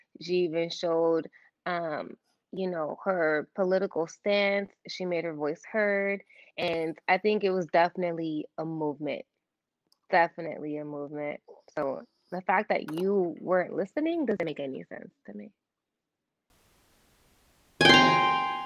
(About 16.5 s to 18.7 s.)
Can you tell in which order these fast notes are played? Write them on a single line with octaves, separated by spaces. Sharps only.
G#5 G5 C6 A#5